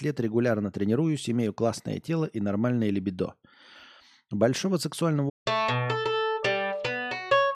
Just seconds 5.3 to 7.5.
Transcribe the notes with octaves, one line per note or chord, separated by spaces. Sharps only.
A3
B2
A4
A4
G3
B3
F#4
C#5